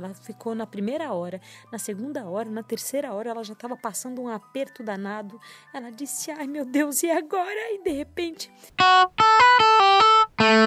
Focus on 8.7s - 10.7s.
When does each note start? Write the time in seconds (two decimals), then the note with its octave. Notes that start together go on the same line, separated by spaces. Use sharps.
8.80 F#4
9.20 A4
9.40 B4
9.60 A4
9.80 G4
10.00 A4
10.40 A3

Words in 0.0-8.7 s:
Ela ficou na primeira hora, na segunda hora, na terceira hora, ela já estava passando um aperto danado. Ela disse: Ai, meu Deus, e agora? E de repente,